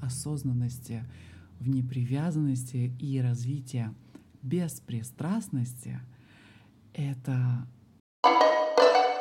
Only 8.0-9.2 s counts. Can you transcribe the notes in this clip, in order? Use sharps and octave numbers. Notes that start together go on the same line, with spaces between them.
E4 F#5 B5
D#5
B4 D5 E5
F#5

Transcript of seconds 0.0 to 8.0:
осознанности в непривязанности и развития беспристрастности, это